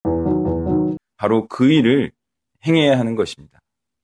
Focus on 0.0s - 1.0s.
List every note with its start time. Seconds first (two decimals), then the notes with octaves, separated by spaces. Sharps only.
0.05 E2
0.25 D#3 F#3
0.45 E2
0.66 D#3 F#3